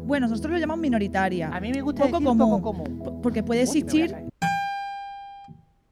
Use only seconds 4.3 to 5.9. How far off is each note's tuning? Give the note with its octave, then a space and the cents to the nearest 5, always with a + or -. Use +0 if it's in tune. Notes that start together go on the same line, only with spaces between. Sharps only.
G5 +30